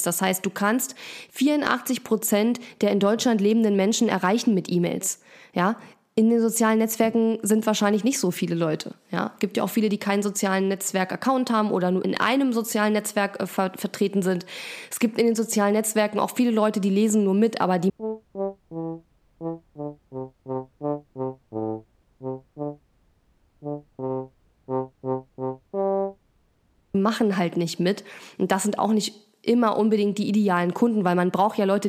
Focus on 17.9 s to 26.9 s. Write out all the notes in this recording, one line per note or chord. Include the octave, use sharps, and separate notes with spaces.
A3
G3
E3
E3
D3
C3
C3
D3
C3
A2
C3
D3
D3
C3
C3
C3
C3
G3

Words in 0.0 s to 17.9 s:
Das heißt, du kannst 84 Prozent der in Deutschland lebenden Menschen erreichen mit E-Mails. Ja, in den sozialen Netzwerken sind wahrscheinlich nicht so viele Leute. Ja, gibt ja auch viele, die keinen sozialen Netzwerk-Account haben oder nur in einem sozialen Netzwerk äh, ver vertreten sind. Es gibt in den sozialen Netzwerken auch viele Leute, die lesen nur mit, aber die